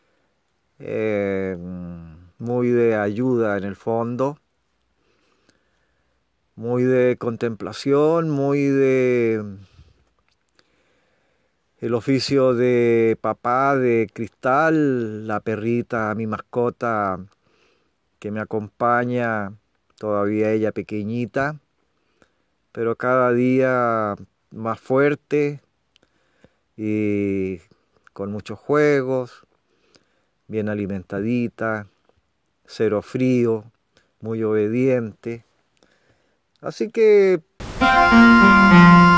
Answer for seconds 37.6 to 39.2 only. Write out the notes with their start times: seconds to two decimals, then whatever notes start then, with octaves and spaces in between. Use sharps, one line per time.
37.81 C4 F5
37.89 G5
37.95 F4 F5
38.11 A#3
38.41 G3
38.71 F3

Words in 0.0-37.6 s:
eh, muy de ayuda en el fondo, muy de contemplación, muy de el oficio de papá de cristal, la perrita, mi mascota que me acompaña, todavía ella pequeñita, pero cada día más fuerte y con muchos juegos, bien alimentadita, cero frío, muy obediente. Así que